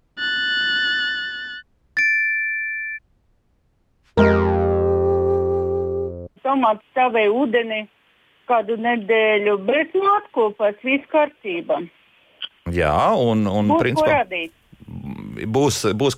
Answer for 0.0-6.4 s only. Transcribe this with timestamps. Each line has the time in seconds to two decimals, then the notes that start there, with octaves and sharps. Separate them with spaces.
0.19 F#6 A6
1.97 A6 D7
4.17 F2 G#3 G4 A#4